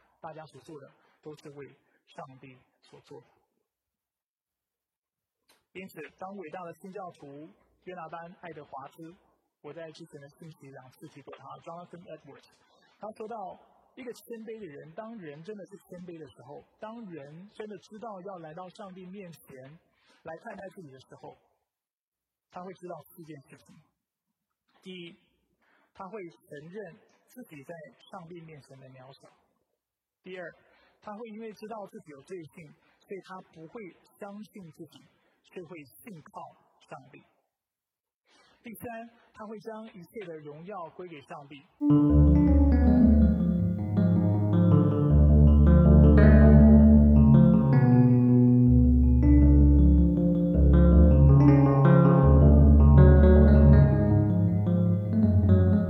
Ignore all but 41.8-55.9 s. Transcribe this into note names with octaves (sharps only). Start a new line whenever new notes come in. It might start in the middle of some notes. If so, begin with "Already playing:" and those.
Already playing: D4
D3
D2
F3
D4
D2 C#4
D2
B3
F3 G#3
A3
D2
F3 G#3
F3
G#2
G#2
F3 G#3
G#2
G#2
F3
D3
D3
D2
D2
D3
F3
D2
D3
G#3
D2 A3
D2
D2
D2
D2
C#3
F3
C#3
B2 B3
B2
B2
B2
B2
C#2
C#2
B2
C#2 D4
C#2
C#2
F3
F3
F3
F3
C#2
F3
D2
C#3
C#3
D4
C#3 C#4
C#3
F3
C#3
D2
D2
D2
C#3
D2 F#3
D2
F#3
D2
G#3
C#3
G#2 G#3
G#2
G#2
F3
G#2
F3
G#2
G#2
A3
F#2 G#3
F#2
F#3
F3
G#3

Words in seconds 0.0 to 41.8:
大家所做的都是为上帝所做的。因此，当伟大的新教徒约拿丹·爱德华兹，我在之前的信息两次提过他，Jonathan Edwards，他说到一个谦卑的人，当人真的是谦卑的时候，当人真的知道要来到上帝面前，来看待自己的时候，他会知道四件事情：第一，他会承认自己在上帝面前的渺小；第二，他会因为知道自己有罪性，所以他不会相信自己，却会信靠上帝；第三，他会将一切的荣耀归给上帝，